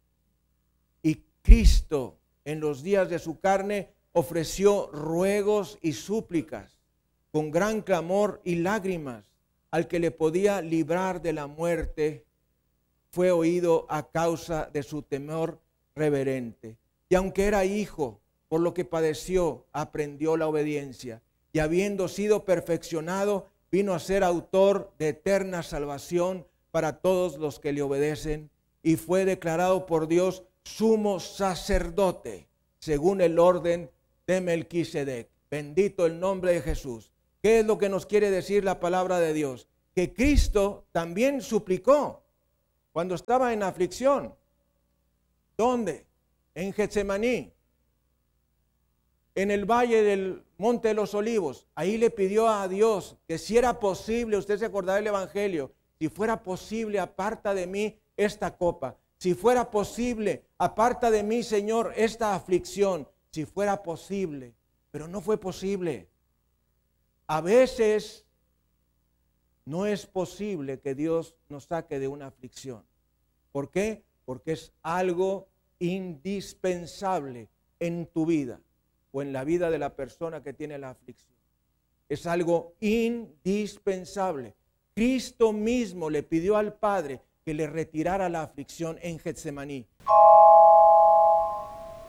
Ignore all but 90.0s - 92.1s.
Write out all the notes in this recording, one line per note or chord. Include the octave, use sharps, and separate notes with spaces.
D#5 E5 G#5 C6 C#6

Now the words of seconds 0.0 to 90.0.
y Cristo en los días de su carne ofreció ruegos y súplicas con gran clamor y lágrimas al que le podía librar de la muerte, fue oído a causa de su temor reverente. Y aunque era hijo, por lo que padeció, aprendió la obediencia. Y habiendo sido perfeccionado, vino a ser autor de eterna salvación para todos los que le obedecen y fue declarado por Dios sumo sacerdote según el orden de Melquisedec. Bendito el nombre de Jesús. ¿Qué es lo que nos quiere decir la palabra de Dios? Que Cristo también suplicó cuando estaba en aflicción. ¿Dónde? En Getsemaní, en el valle del Monte de los Olivos. Ahí le pidió a Dios que si era posible, usted se acordará del Evangelio, si fuera posible, aparta de mí esta copa. Si fuera posible, aparta de mí, Señor, esta aflicción. si fuera posible, pero no fue posible. A veces no es posible que Dios nos saque de una aflicción. ¿Por qué? Porque es algo indispensable en tu vida o en la vida de la persona que tiene la aflicción. Es algo indispensable. Cristo mismo le pidió al Padre que le retirara la aflicción en Getsemaní.